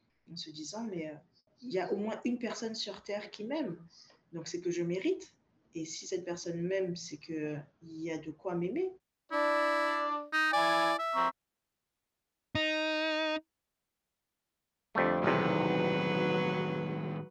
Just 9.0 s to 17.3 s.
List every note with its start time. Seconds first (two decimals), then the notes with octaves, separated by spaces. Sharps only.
9.32 D4 E4 D5
10.33 D#4
10.53 E4 D5 G#5
10.99 E5
11.15 C4 A#5 C#6
12.55 D#4
14.95 F2 D3 G3 A3
15.24 B1 E2 A2 C3 D#3 F#3 B4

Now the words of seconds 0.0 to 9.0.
en se disant mais euh, il y a au moins une personne sur Terre qui m'aime. Donc c'est que je mérite. Et si cette personne m'aime, c'est qu'il y a de quoi m'aimer.